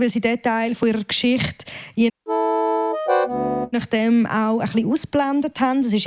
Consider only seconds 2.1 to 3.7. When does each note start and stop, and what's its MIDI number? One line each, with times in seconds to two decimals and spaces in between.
2.28 2.92 64
2.28 2.92 69
2.93 3.06 75
3.08 3.23 66
3.08 3.23 71
3.08 3.23 72
3.08 3.23 74
3.08 3.23 78
3.08 3.23 79
3.26 3.63 38
3.26 3.63 59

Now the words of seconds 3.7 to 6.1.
nachdem auch ein bisschen ausblendet haben. Das ist